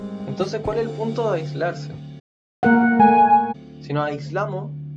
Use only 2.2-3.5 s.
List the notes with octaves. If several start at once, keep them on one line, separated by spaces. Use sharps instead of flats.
A#3 A#4 F#5
A3 G#5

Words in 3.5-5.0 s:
Si nos aislamos,